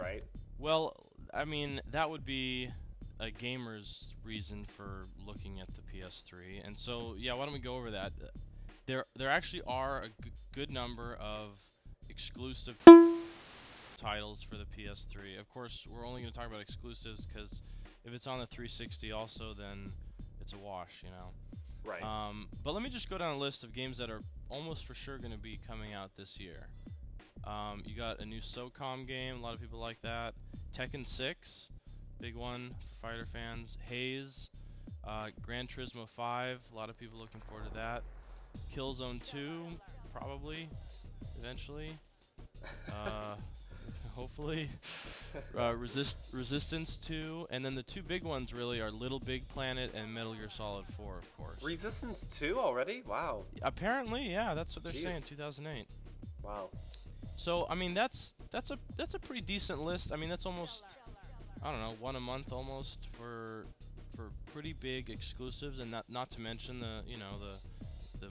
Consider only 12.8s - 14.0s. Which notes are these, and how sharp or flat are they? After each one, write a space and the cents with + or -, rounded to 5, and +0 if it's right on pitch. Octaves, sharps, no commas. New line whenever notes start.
E4 +35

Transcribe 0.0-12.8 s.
right? Well, I mean, that would be a gamer's reason for looking at the PS3, and so yeah, why don't we go over that? There there actually are a g- good number of exclusive